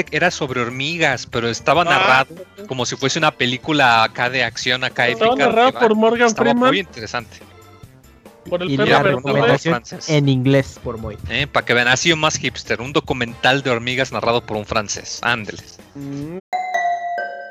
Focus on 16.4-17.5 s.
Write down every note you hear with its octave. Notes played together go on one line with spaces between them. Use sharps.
F#5
F5
C#5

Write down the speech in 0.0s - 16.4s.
que era sobre hormigas, pero estaba Ah, narrado como si fuese una película acá de acción, acá Estaba épica. narrado que por Morgan Estaba Freeman. muy interesante. Por el Y perro la pero recomendación en inglés por Moy. Eh, para que vean, ha sido más hipster. Un documental de hormigas narrado por un francés. Ándeles. Mm,